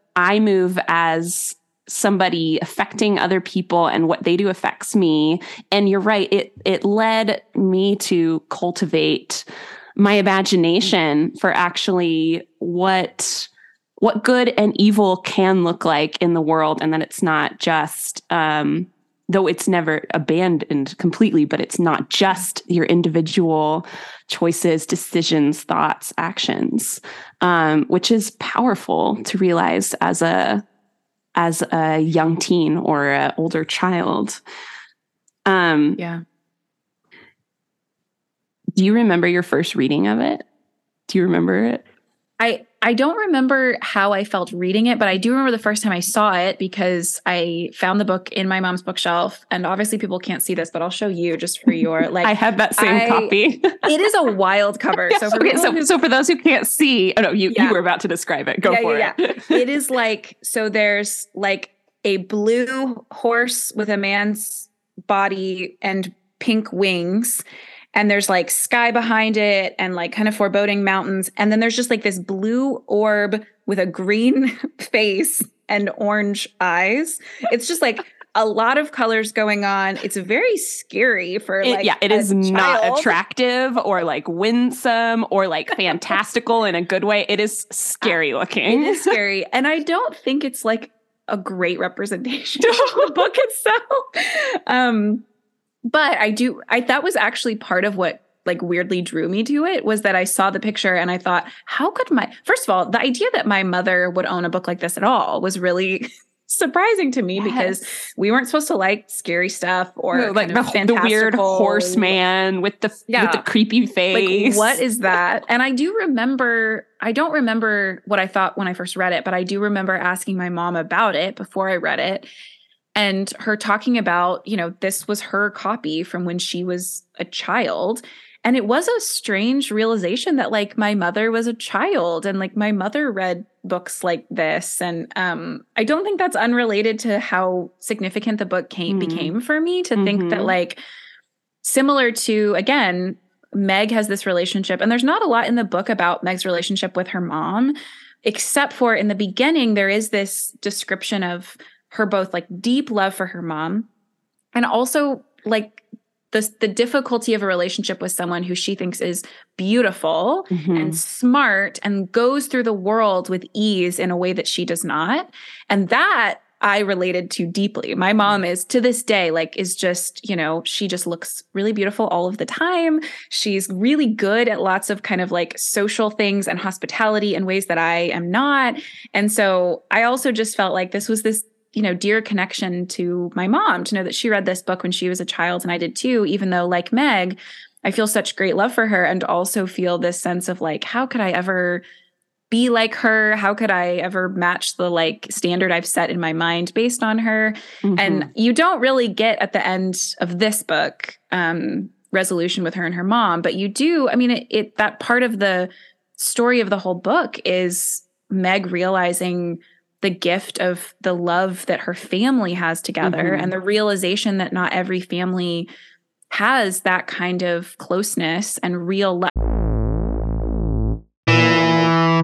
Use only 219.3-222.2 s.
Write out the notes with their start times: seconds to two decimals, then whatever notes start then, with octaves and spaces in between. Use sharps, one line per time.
219.36 A1
221.28 A#2 E3